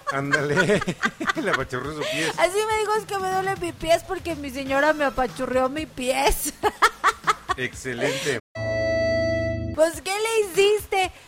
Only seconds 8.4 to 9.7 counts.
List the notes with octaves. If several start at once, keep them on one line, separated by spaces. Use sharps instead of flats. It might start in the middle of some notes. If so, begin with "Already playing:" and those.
B1 E2 A2 E5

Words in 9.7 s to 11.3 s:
Pues, ¿qué le hiciste?